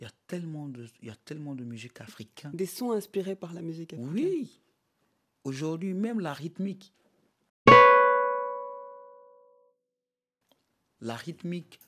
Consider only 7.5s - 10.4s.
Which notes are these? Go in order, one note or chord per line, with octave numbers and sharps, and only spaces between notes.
B4 C#5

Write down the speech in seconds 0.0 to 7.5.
y a tellement de, il y a tellement de musique africaine. Des sons inspirés par la musique africaine Oui. Aujourd'hui, même la rythmique.